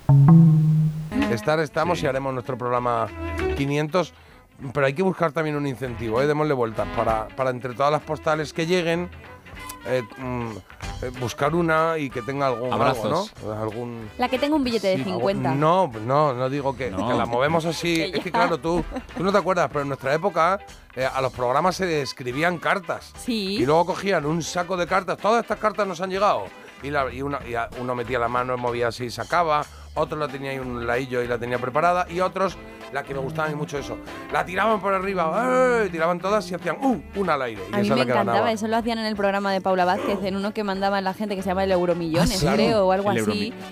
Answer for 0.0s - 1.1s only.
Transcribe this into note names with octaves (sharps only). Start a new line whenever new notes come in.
C#3
E3
D#3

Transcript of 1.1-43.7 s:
estar estamos Sí. y haremos nuestro programa 500. Pero hay que buscar también un incentivo, ¿eh? démosle vueltas para, para entre todas las postales que lleguen, eh, mm, eh, buscar una y que tenga algún Abrazos. algo, ¿no? Algún La que tenga un billete de Sí, 50. algún- No, no, no digo que, No. que la movemos así. Que es que ya. claro, tú, tú no te acuerdas, pero en nuestra época eh, a los programas se escribían cartas. Sí. Y luego cogían un saco de cartas. Todas estas cartas nos han llegado. Y, la- y una- y a- uno metía la mano, movía así y sacaba. Otro la tenía ahí un laillo y la tenía preparada. Y otros, la que me gustaba a mí mucho eso, la tiraban por arriba. Tiraban todas y hacían ¡uh! una al aire. Y A mí esa me la que encantaba, ganaba. eso lo hacían en el programa de Paula Vázquez, en uno que mandaban la gente que se llama el Euromillones, Ah, sí. creo, o algo El así,